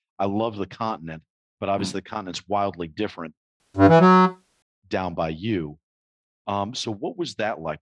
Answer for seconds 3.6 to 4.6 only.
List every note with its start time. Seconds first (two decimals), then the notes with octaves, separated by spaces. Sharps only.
3.77 G2
3.88 E3
4.00 F#3